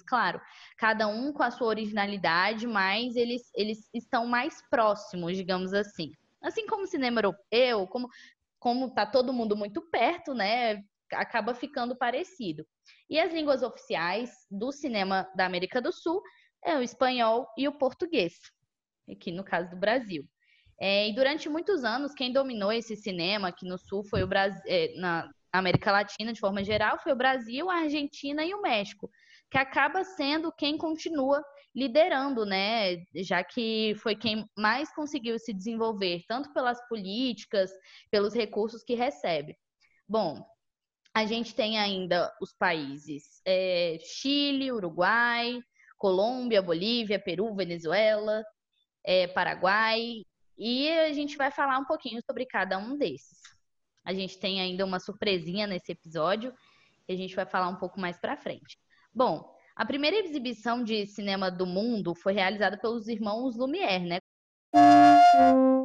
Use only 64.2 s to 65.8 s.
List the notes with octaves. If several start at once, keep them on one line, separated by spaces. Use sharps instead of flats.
D4 F5
C4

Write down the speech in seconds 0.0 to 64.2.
Claro, cada um com a sua originalidade, mas eles, eles estão mais próximos, digamos assim. Assim como o cinema europeu, como, como tá todo mundo muito perto, né? Acaba ficando parecido. E as línguas oficiais do cinema da América do Sul é o espanhol e o português, aqui no caso do Brasil. É, e durante muitos anos, quem dominou esse cinema aqui no Sul foi o Brasil, é, na América Latina, de forma geral, foi o Brasil, a Argentina e o México, que acaba sendo quem continua liderando, né? Já que foi quem mais conseguiu se desenvolver, tanto pelas políticas, pelos recursos que recebe. Bom, a gente tem ainda os países é, Chile, Uruguai, Colômbia, Bolívia, Peru, Venezuela, é, Paraguai e a gente vai falar um pouquinho sobre cada um desses. A gente tem ainda uma surpresinha nesse episódio que a gente vai falar um pouco mais para frente. Bom, a primeira exibição de cinema do mundo foi realizada pelos irmãos Lumière, né?